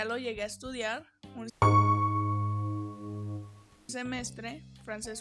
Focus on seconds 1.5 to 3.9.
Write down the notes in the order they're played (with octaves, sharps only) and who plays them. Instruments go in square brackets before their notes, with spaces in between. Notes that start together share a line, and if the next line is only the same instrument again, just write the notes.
[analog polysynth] G#2 [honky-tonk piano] C#6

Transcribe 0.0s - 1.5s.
lo llegué a estudiar un